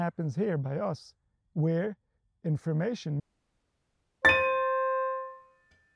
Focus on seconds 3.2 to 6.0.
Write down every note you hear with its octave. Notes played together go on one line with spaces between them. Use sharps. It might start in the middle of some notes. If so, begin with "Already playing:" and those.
C5 A6 D#7